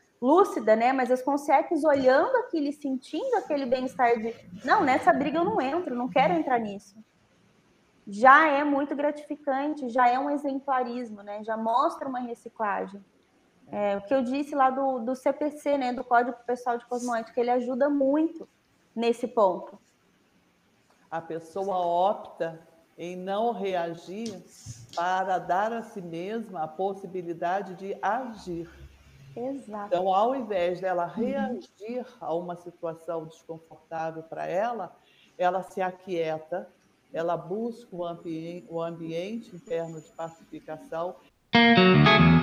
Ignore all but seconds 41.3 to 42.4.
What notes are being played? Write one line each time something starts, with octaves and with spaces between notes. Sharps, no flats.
A#3
F#3
D2
A3 G#4
E2